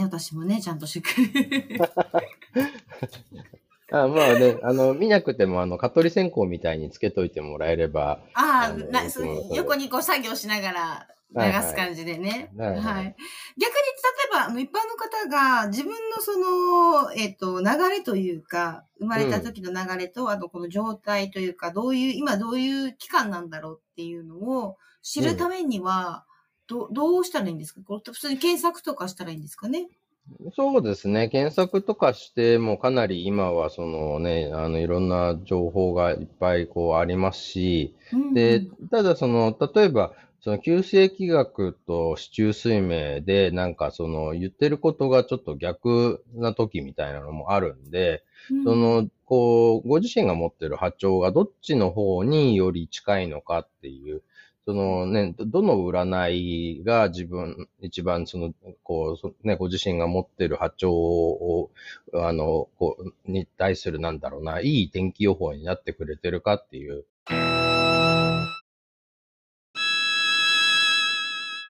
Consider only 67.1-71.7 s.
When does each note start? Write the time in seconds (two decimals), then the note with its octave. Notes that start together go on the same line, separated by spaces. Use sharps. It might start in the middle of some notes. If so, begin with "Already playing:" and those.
67.31 E2 B2 E3 E6
69.77 E6 G#6